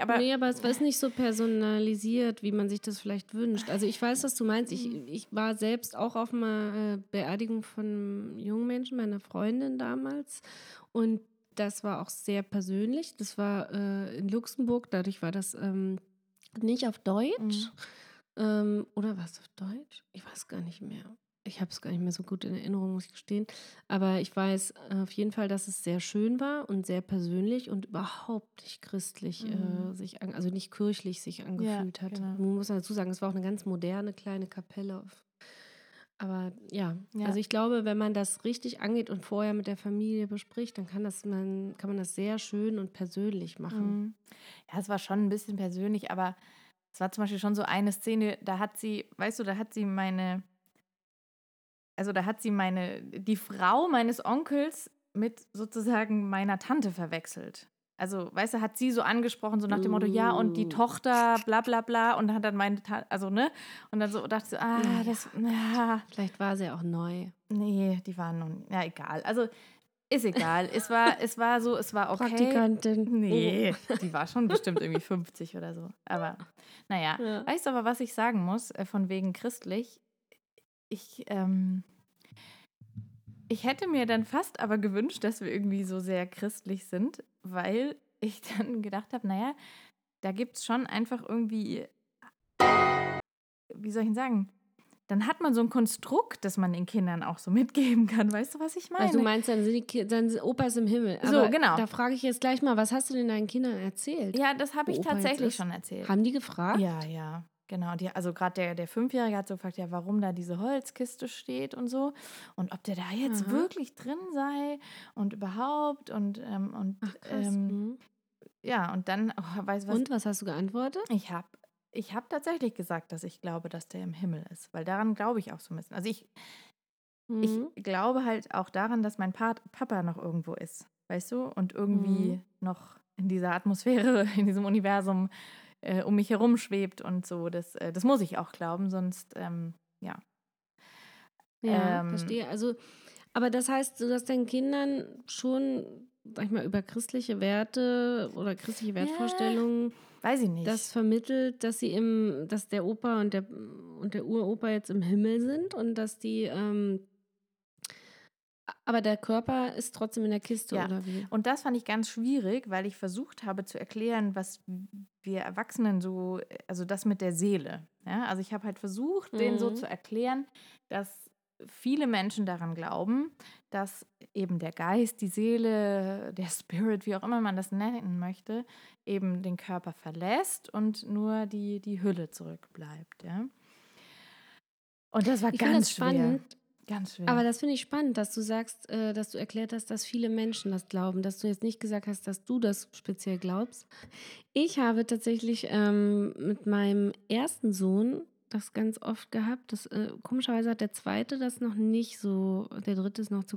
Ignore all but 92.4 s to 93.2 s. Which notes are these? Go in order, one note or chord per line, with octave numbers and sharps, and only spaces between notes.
F#1 F#4 D#5 F#5 G5 B5 C7